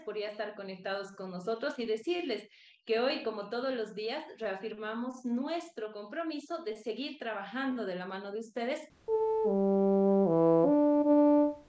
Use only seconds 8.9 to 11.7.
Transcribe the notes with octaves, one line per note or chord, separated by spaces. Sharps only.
A4
G3
E3
D4
D4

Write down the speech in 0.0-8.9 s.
por ya estar conectados con nosotros y decirles que hoy, como todos los días, reafirmamos nuestro compromiso de seguir trabajando de la mano de ustedes